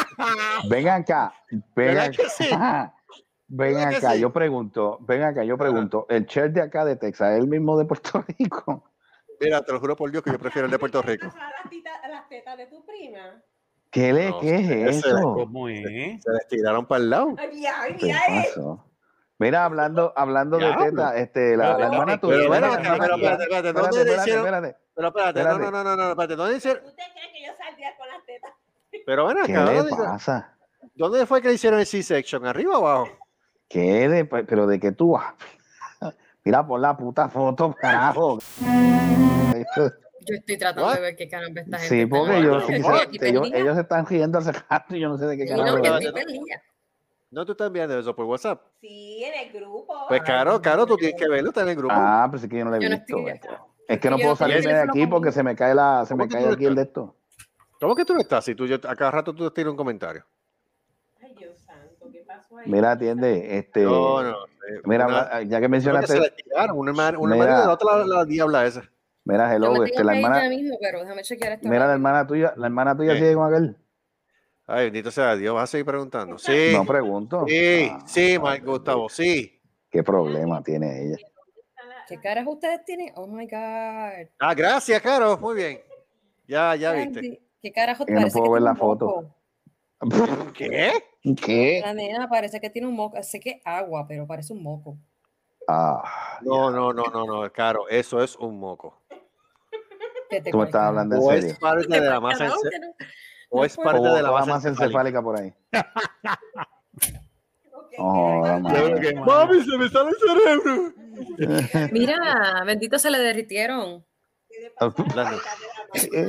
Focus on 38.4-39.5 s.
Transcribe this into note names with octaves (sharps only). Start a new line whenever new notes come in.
E2 C3 F3 B3
C4